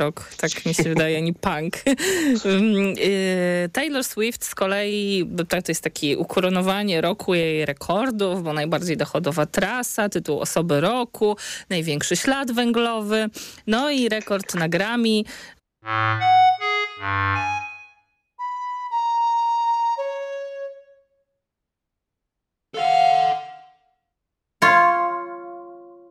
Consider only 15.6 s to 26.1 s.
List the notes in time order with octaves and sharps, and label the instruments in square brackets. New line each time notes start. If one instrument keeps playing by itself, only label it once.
[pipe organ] A2
F#5
G#4
G2
G#5
[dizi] B5
A#5
C#5
[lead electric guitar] A4 F#5 [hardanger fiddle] F5
[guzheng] F4 C#5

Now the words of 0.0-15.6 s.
rock, tak mi się wydaje, ani punk. Taylor Swift z kolei, to to jest takie ukoronowanie roku jej rekordów, bo najbardziej dochodowa trasa, tytuł osoby roku, największy ślad węglowy, no i rekord na Grammy, y,